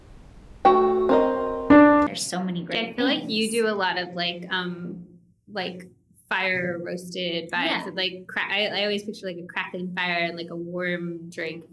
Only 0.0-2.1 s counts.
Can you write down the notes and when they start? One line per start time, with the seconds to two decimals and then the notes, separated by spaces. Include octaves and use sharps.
0.65 A3 F#4 G5
1.09 C4 A#4 D#5
1.70 D4